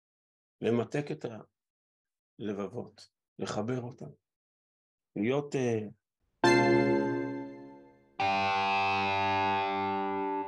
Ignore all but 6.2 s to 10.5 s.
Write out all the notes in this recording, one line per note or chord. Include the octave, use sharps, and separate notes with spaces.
C#2 B2 F4 A5 G6 C7
D4 G4